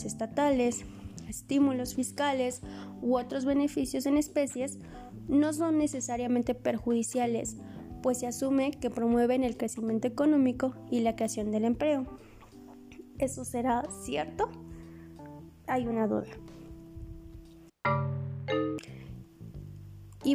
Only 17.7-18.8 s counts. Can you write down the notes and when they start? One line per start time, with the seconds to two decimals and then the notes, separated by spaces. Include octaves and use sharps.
17.85 G2 C#3 A3 D5 D6
18.48 D#4 A4 C5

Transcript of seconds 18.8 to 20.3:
Y